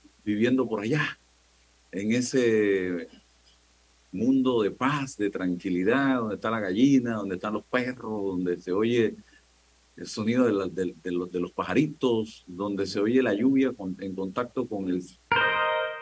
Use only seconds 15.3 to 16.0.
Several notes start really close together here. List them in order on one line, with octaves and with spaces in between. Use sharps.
A#4 C5 D#5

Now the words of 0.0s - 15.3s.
viviendo por allá, en ese mundo de paz, de tranquilidad, donde está la gallina, donde están los perros, donde se oye el sonido de, los, de los, pajaritos, donde se oye la lluvia en contacto con el,